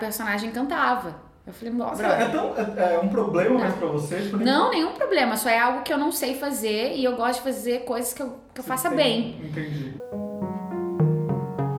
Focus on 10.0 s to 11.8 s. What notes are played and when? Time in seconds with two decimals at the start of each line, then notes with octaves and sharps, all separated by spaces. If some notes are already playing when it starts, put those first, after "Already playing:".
Already playing: B3
10.12 G#3
10.42 F#3
10.71 F4
11.00 D#3 A#3
11.29 C#3 F#3
11.58 C#3 G#4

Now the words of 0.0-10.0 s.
personagem cantava. Eu falei, ó, É, tão, é, é um problema mais pra você? Tipo, Não, nenhum problema. Só é algo que eu não sei fazer e eu gosto de fazer coisas que eu, que eu faça Tem- bem. Entendi.